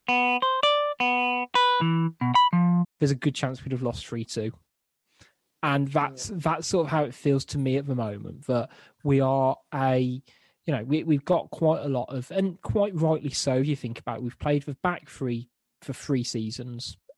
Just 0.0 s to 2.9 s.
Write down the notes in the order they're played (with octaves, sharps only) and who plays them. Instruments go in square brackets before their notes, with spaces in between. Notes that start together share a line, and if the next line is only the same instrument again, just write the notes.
[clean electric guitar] B3
C5
D5
B3
B4
E3
B2
B5
F3